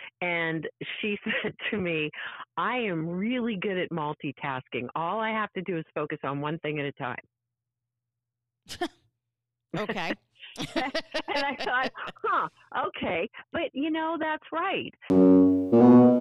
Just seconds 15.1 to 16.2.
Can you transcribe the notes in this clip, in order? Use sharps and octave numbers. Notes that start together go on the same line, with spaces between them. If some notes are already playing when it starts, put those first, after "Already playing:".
Already playing: F#2
A#2
B2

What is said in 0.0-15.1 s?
and she said to me i am really good at multitasking all i have to do is focus on one thing at a time okay and I thought, huh, okay. But you know, that's right.